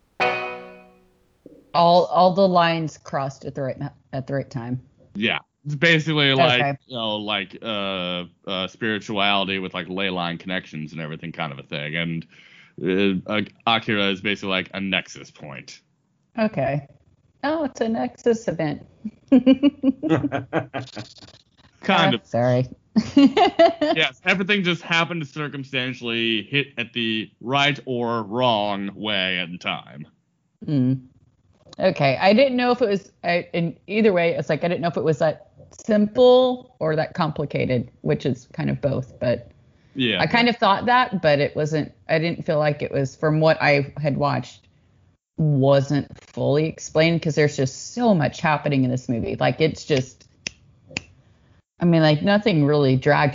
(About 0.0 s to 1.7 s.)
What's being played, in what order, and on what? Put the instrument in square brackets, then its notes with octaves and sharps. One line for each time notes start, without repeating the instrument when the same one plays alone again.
[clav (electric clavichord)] F#3 B3 F#4 B4 D#5